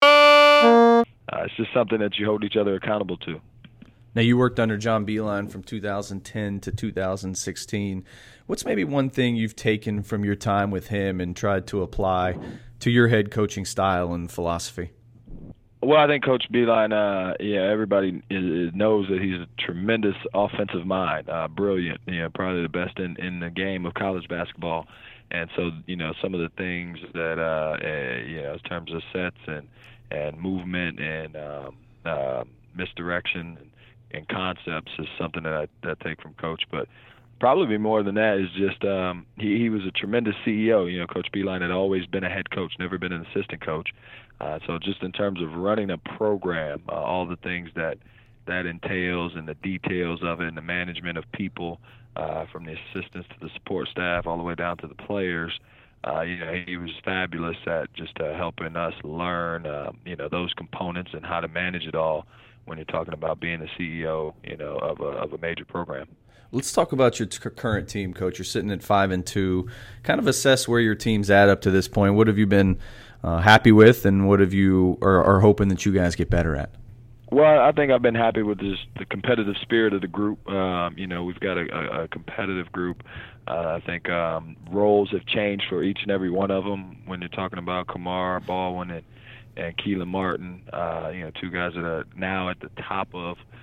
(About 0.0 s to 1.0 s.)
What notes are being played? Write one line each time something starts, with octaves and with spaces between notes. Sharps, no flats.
D4
A#3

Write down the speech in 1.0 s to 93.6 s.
uh, it's just something that you hold each other accountable to. Now, you worked under John Beilein from 2010 to 2016. What's maybe one thing you've taken from your time with him and tried to apply to your head coaching style and philosophy? Well, I think Coach Beilein, uh, yeah, everybody is, knows that he's a tremendous offensive mind, uh, brilliant, you know, probably the best in, in the game of college basketball. And so, you know, some of the things that, uh, uh, you know, in terms of sets and and movement and um, uh, misdirection and, and concepts is something that I, that I take from Coach. But probably more than that is just um, he, he was a tremendous CEO. You know, Coach Beilein had always been a head coach, never been an assistant coach. Uh, so just in terms of running a program, uh, all the things that that entails and the details of it and the management of people, uh, from the assistants to the support staff all the way down to the players uh, you know, he was fabulous at just uh, helping us learn, uh, you know, those components and how to manage it all when you're talking about being the CEO, you know, of a, of a major program. Let's talk about your t- current team, coach. You're sitting at five and two. Kind of assess where your team's at up to this point. What have you been uh, happy with, and what have you are, are hoping that you guys get better at? Well, I think I've been happy with this, the competitive spirit of the group. Um, you know, we've got a, a, competitive group. Uh, I think um, roles have changed for each and every one of them. When you're talking about Kamar Baldwin and and Kelan Martin, uh, you know, two guys that are now at the top of